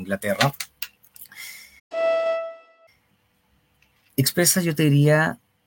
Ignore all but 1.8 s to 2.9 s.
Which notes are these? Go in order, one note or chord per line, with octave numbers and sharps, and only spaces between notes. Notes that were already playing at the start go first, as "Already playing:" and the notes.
E5